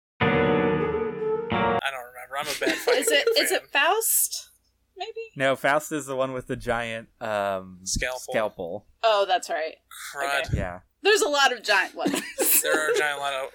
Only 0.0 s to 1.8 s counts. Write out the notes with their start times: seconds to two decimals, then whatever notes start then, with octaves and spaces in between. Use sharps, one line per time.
0.21 D#2 D3 F#3 B3 D4 A#4
0.79 G#4
0.86 A4
1.19 A4
1.35 A#4
1.52 A#2 F#3 A#3 A#4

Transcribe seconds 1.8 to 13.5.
I don't remember. I'm a bad fighting is it game is it Faust? Maybe. No, Faust is the one with the giant um Scalpel. scalpel. Oh, that's right. Crud. Okay. Yeah. There's a lot of giant ones. There are a giant lot of.